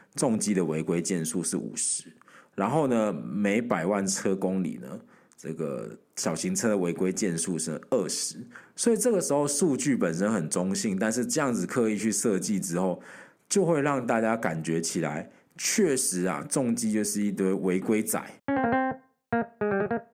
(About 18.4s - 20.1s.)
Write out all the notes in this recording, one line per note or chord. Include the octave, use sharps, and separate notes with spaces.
C#4
C4
A#3
C4
A#3
G#3
G3
G#3
A#3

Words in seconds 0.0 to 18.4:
重机的违规件数是五十，然后呢每百万车公里呢。这个小型车的违规件数是二十，所以这个时候数据本身很中性，但是这样子刻意去设计之后，就会让大家感觉起来，确实啊，重机就是一堆违规仔。